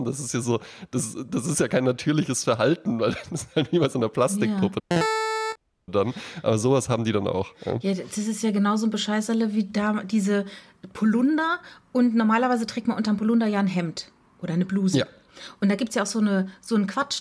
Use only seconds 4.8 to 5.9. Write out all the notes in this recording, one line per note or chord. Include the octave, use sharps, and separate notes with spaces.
F3
E3
A4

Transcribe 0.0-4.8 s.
das ist ja so, das, das ist ja kein natürliches Verhalten, weil das ist halt bei so einer Plastikpuppe